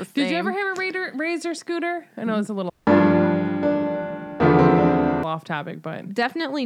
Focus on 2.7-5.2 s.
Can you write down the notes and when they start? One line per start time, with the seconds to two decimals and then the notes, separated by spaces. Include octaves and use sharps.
2.87 G2 F3 D4
3.63 D4
4.40 E2 D3 F3 B3
4.59 C4
4.78 D4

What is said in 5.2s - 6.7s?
off topic, but Definitely